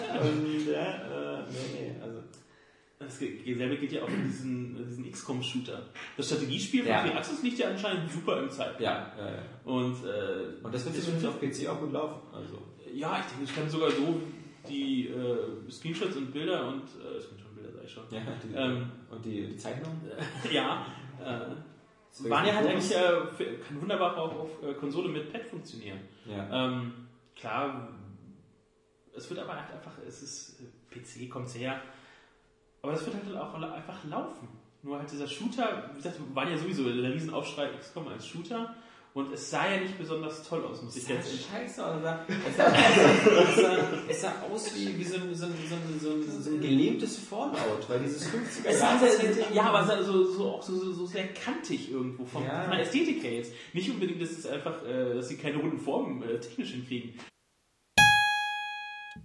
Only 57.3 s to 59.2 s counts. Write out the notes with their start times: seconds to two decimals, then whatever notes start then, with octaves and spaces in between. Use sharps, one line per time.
57.98 G#5